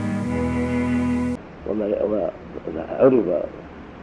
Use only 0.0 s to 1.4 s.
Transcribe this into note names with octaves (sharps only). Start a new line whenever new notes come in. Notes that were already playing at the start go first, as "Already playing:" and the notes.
Already playing: G#2 D#3 G3 A#3
E2 B2 G#3 B3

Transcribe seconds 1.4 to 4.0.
وما عرف.